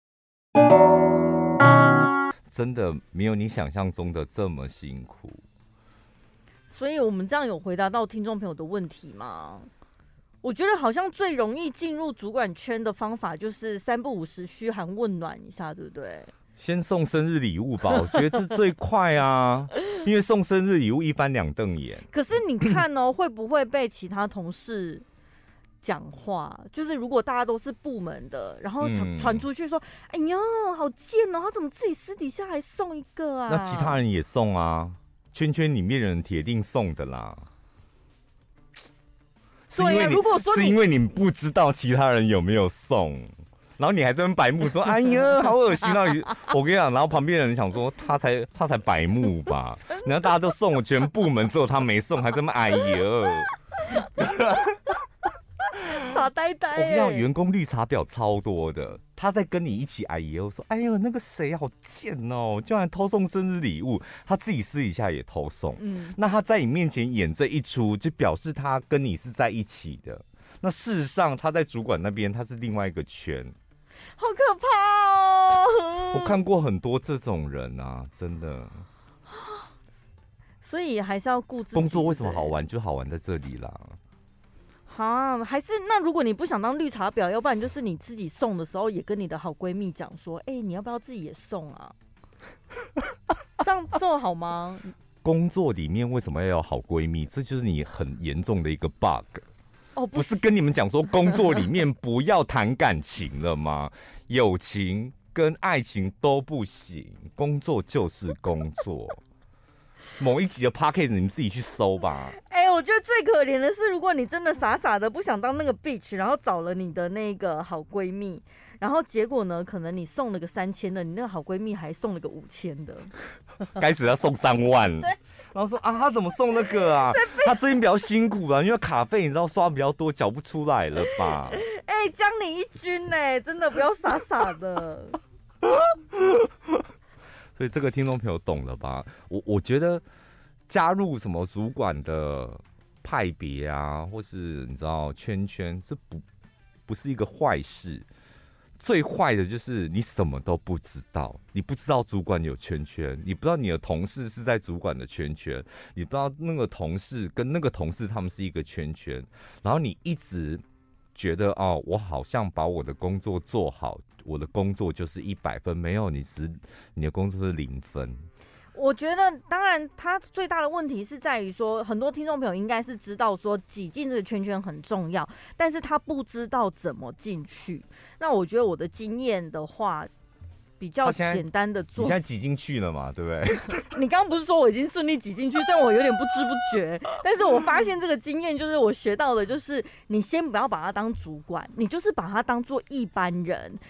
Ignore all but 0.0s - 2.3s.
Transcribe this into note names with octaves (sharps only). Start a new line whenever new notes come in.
A#2 D4 G#5
E2 F#3
B2 D#3 C#4